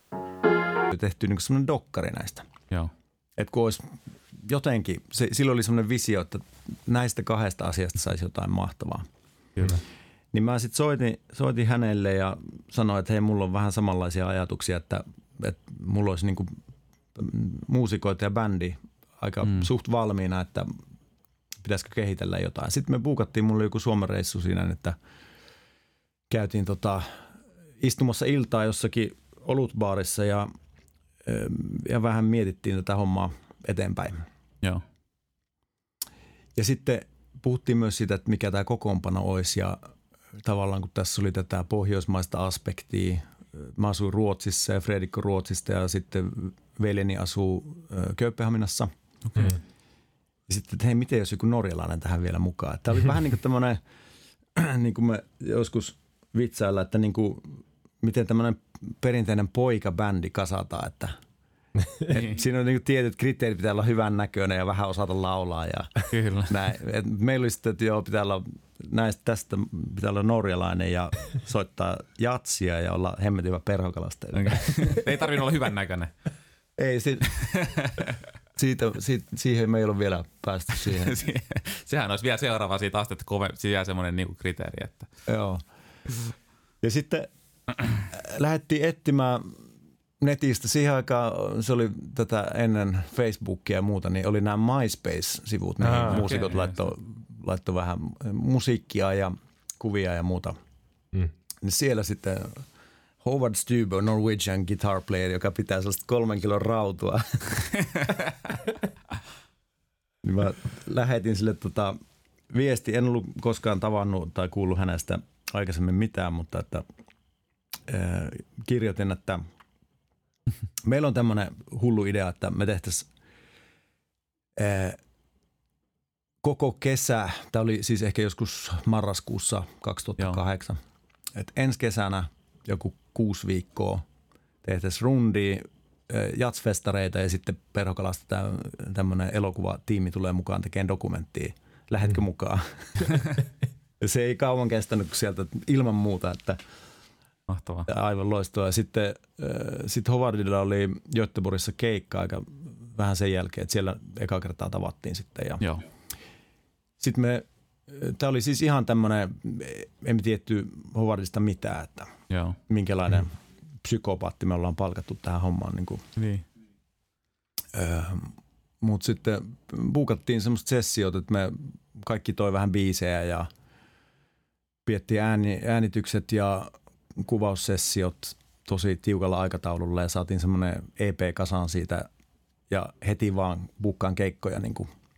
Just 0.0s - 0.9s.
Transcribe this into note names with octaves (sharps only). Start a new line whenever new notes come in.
F#2
F3 G#3 F4 G#4
F#4 A#4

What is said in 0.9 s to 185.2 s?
ja tehtyä niin semmoinen dokkari näistä. Joo. Että kun olisi jotenkin, se, silloin oli semmoinen visio, että näistä kahdesta asiasta saisi jotain mahtavaa. Kyllä. Niin mä sitten soitin, soitin hänelle ja sanoin, että hei, mulla on vähän samanlaisia ajatuksia, että, että mulla olisi niinku muusikoita ja bändi aika mm. suht valmiina, että pitäisikö kehitellä jotain. Sitten me buukattiin, mulla oli joku Suomen reissu siinä, että käytiin tota, istumassa iltaa jossakin olutbaarissa ja, ja vähän mietittiin tätä hommaa eteenpäin. Joo. Ja sitten puhuttiin myös siitä, että mikä tämä kokoonpano olisi ja tavallaan kun tässä oli tätä pohjoismaista aspektia, mä asuin Ruotsissa ja Fredikko Ruotsista ja sitten veljeni asuu Kööpenhaminassa. Okay. Ja sitten, että hei, miten jos joku norjalainen tähän vielä mukaan. Tämä oli vähän niin kuin tämmöinen, niin kuin me joskus vitsailla, että niin kuin, miten tämmöinen perinteinen poikabändi kasataan, että– et siinä on niin tietyt kriteerit, pitää olla hyvän näköinen ja vähän osata laulaa. Ja Kyllä. Näin. Et meillä oli sitten, että joo, pitää olla näistä tästä pitää olla norjalainen ja soittaa jatsia ja olla hemmetin hyvä perhokalastaja. Okay. Ei tarvinnut olla hyvän näköinen. Ei, si- siitä, siitä, siihen me ei ole vielä päästy siihen. Sehän olisi vielä seuraava siitä astetta kove, siihen semmoinen niinku kriteeri. Että. Joo. Ja sitten lähdettiin etsimään netistä siihen aikaan, se oli tätä ennen Facebookia ja muuta, niin oli nämä MySpace-sivut, mihin ah, muusikot okay, laittoi laitto vähän musiikkia ja kuvia ja muuta. Mm. Niin siellä sitten Howard Stuber, Norwegian guitar player, joka pitää sellaista kolmen kilon rautua. niin mä lähetin sille tota viesti, en ollut koskaan tavannut tai kuullut hänestä aikaisemmin mitään, mutta että äh, kirjoitin, että– Meillä on tämmöinen hullu idea, että me tehtäisiin koko kesä, tämä oli siis ehkä joskus marraskuussa 2008, että ensi kesänä joku kuusi viikkoa tehtäisiin rundi, jatsfestareita ja sitten perhokalasta tämmöinen elokuvatiimi tulee mukaan tekemään dokumenttia. Lähetkö mm. mukaan? se ei kauan kestänyt sieltä ilman muuta, että– Mahtavaa. Aivan loistavaa. Sitten äh, sit Howardilla oli Göteborgissa keikka aika vähän sen jälkeen, että siellä eka kertaa tavattiin sitten. Ja Joo. Sitten me, tämä oli siis ihan tämmöinen, emme tietty Howardista mitään, että Joo. minkälainen mm. psykopaatti me ollaan palkattu tähän hommaan. Niin. Kuin. niin. Öö, Mutta sitten buukattiin semmoista sessiot, että me kaikki toi vähän biisejä ja piettiin ääni, äänitykset ja kuvaussessiot tosi tiukalla aikataululla ja saatiin semmoinen EP kasaan siitä ja heti vaan bukkaan keikkoja niin kuin